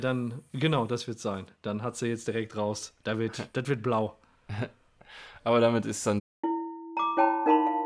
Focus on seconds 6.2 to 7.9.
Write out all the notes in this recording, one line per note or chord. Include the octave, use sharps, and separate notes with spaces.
E4
A#5 D6
E4 C#5 G5 A5 B5
D#4 A#4 F5 A5 B5 C6
F5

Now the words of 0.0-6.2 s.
dann, genau, das wird sein. Dann hat sie jetzt direkt raus. Da wird, das wird blau. Aber damit ist dann